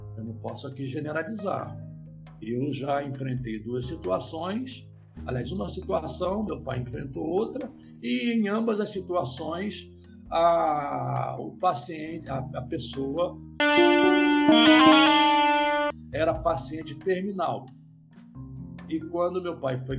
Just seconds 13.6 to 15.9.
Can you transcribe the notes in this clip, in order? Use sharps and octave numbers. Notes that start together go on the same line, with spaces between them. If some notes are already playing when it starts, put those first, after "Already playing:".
Already playing: D4
F4
F#4
D#4
A#3
B3 D#4
C4
D#4
C#4
D4